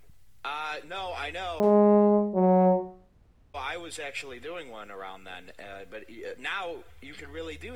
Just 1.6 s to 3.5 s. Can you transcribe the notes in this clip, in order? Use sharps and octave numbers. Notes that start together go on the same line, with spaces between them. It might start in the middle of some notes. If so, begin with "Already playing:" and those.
Already playing: G#3
F#3